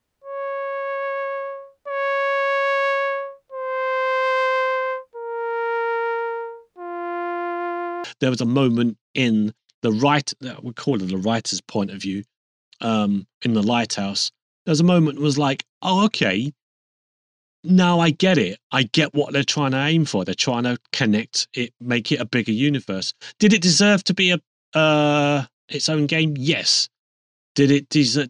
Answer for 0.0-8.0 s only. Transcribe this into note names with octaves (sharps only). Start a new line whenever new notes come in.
C#5
C#5
C5
A#4
F4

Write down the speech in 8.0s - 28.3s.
there was a moment in the right we call it the writer's point of view, um, in the lighthouse. There was a moment was like, oh okay, now I get it. I get what they're trying to aim for. They're trying to connect it, make it a bigger universe. Did it deserve to be a uh its own game? Yes. Did it deserve?